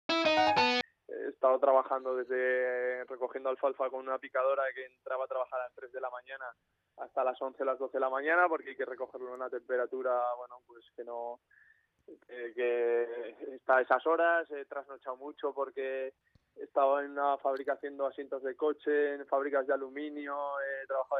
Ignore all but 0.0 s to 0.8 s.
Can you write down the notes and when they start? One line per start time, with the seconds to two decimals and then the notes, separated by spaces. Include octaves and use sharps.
0.10 E4
0.25 D#4 D#5
0.37 F#5
0.47 G#5
0.57 B3 A5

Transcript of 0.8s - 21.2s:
he estado trabajando desde recogiendo alfalfa con una picadora que entraba a trabajar a las 3 de la mañana hasta las 11, las 12 de la mañana, porque hay que recogerlo en una temperatura, bueno, pues que no, eh, que está a esas horas, he trasnochado mucho porque he estado en una fábrica haciendo asientos de coche, en fábricas de aluminio, he trabajado